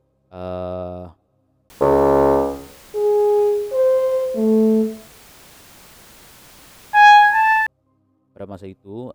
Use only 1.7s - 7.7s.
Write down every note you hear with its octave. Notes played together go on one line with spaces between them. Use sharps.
C#2
G#4
C5
A3
G#5
A5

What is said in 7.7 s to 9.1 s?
pada masa itu